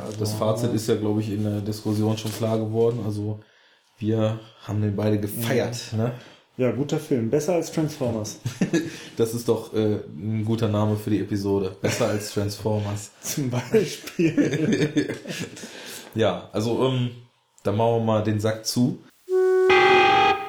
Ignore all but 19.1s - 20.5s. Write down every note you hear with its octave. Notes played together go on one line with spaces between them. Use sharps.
F#4
G4 G#4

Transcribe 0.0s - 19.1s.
Also, das Fazit ist ja, glaube ich, in der Diskussion schon klar geworden. Also wir haben den beide gefeiert. Ne? Ja, guter Film. Besser als Transformers. Das ist doch äh, ein guter Name für die Episode. Besser als Transformers. Zum Beispiel. Ja, also ähm, da machen wir mal den Sack zu.